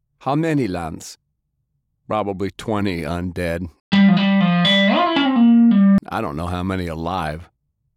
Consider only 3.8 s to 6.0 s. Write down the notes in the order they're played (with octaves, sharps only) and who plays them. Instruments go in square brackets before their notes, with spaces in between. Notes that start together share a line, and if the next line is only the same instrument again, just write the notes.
[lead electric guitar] G3
F3
G3
F3
G3
F4
E4
C#4
C4
A#3
G3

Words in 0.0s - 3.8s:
How many lands? Probably twenty undead.